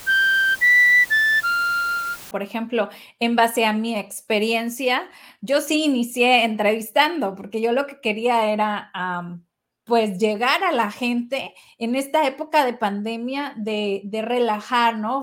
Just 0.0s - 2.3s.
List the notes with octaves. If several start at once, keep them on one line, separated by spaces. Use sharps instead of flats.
G6
B6
A6
F6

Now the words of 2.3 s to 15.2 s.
Por ejemplo, en base a mi experiencia, yo sí inicié entrevistando, porque yo lo que quería era, pues, llegar a la gente en esta época de pandemia, de, de, relajar, ¿no?